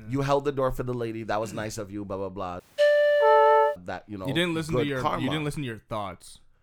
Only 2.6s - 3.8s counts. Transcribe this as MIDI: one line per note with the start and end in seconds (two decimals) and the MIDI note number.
2.78 3.69 74
3.22 3.68 69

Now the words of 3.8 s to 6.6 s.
That you know, You didn't listen to good your. karma. You didn't listen to your thoughts.